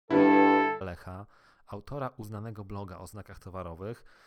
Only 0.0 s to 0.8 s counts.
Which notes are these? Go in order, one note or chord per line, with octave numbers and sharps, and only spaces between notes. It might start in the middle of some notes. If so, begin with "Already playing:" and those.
G2 D3 G3 E4 A4 B4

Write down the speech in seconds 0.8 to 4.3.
Lecha, autora uznanego bloga o znakach towarowych